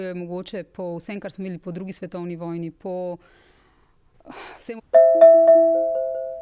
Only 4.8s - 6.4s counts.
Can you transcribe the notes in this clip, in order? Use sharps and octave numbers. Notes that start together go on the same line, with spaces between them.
C5 E5
E4
E5
E4
E5
E4
C5
C5
C5